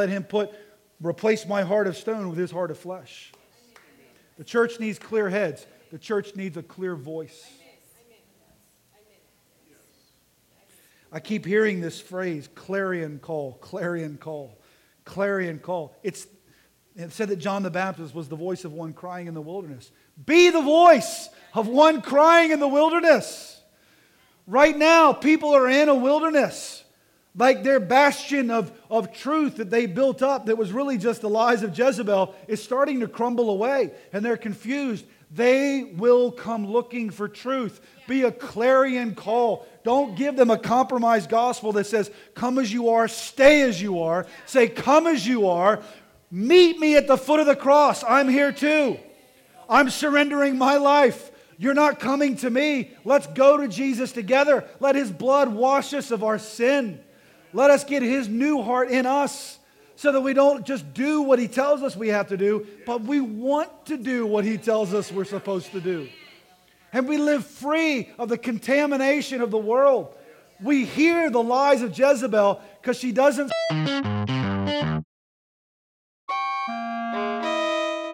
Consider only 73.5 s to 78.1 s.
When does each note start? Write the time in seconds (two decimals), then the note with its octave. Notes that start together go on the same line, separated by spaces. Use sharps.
73.51 E5
73.70 D#3
73.86 C#4
74.05 G#2
74.29 C3
74.42 G2
74.67 D4
74.82 D#2
76.29 G5 C#6
76.68 A#3
77.12 G#3
77.42 E4 D#5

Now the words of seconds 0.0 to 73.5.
let Him put, replace my heart of stone with His heart of flesh. The church needs clear heads, the church needs a clear voice. I keep hearing this phrase clarion call, clarion call, clarion call. It's, it said that John the Baptist was the voice of one crying in the wilderness. Be the voice of one crying in the wilderness. Right now, people are in a wilderness. Like their bastion of, of truth that they built up, that was really just the lies of Jezebel, is starting to crumble away. And they're confused. They will come looking for truth. Be a clarion call. Don't give them a compromised gospel that says, Come as you are, stay as you are. Say, Come as you are. Meet me at the foot of the cross. I'm here too. I'm surrendering my life. You're not coming to me. Let's go to Jesus together. Let his blood wash us of our sin. Let us get his new heart in us so that we don't just do what he tells us we have to do, but we want to do what he tells us we're supposed to do and we live free of the contamination of the world. We hear the lies of Jezebel because she doesn't